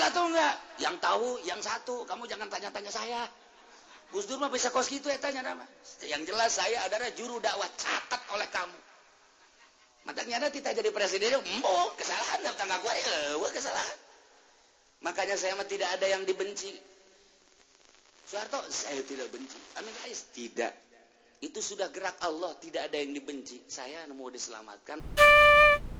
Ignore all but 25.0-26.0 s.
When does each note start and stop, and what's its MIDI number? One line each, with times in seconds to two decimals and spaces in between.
25.18 25.73 74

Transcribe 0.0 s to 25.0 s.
atau enggak? Yang tahu yang satu. Kamu jangan tanya-tanya saya. Gus Dur mah bisa kos gitu ya tanya nama. Yang jelas saya adalah juru dakwah. Catat oleh kamu. Matanya ada kita jadi presiden, mau kesalahan datang aku ya, kesalahan. Makanya saya mah tidak ada yang dibenci. Soeharto, saya tidak benci. Amin Rais, tidak. Itu sudah gerak Allah, tidak ada yang dibenci. Saya mau diselamatkan